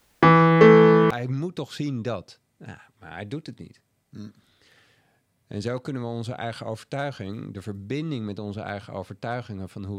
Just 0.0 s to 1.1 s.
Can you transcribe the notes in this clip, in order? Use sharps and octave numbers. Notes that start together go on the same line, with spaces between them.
E3
A3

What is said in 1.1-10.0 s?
Hij moet toch zien dat. Ja, maar hij doet het niet. Mm. En zo kunnen we onze eigen overtuiging, de verbinding met onze eigen overtuigingen van hoe